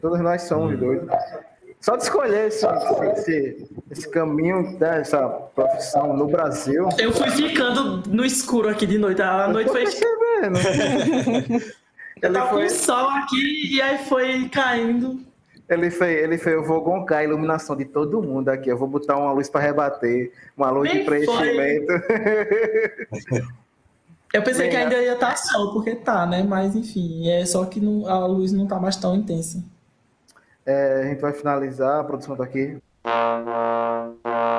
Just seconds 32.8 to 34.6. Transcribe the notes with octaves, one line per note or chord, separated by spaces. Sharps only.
A#2
A#2
A#2